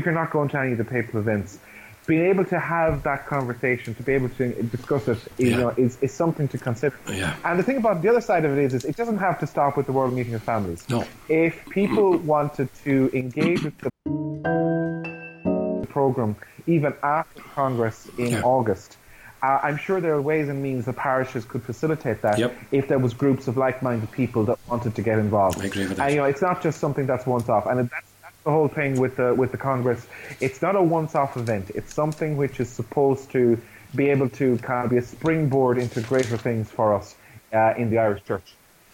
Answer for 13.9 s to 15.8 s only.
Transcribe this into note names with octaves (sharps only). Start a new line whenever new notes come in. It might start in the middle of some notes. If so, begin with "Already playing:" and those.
D3 D#4
E3 B4 E5 F#5 G6
E7
F#3 A3 C#4 D#5